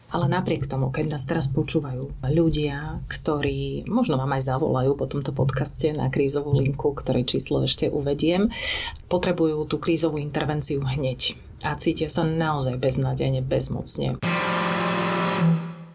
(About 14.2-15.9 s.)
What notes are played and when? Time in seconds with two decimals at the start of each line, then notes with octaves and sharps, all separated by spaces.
14.23 F3 G3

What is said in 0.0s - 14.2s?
Ale napriek tomu, keď nás teraz počúvajú ľudia, ktorí možno vám aj zavolajú po tomto podcaste na krízovú linku, ktoré číslo ešte uvediem, potrebujú tú krízovú intervenciu hneď a cítia sa naozaj beznádejne, bezmocne.